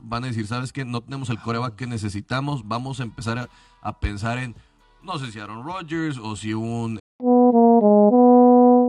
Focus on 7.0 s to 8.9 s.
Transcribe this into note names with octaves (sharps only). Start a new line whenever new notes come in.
B3
A#3
G#3
B3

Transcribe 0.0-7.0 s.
van a decir, ¿sabes qué? No tenemos el coreback que necesitamos. Vamos a empezar a, a pensar en, no sé si Aaron Rodgers o si un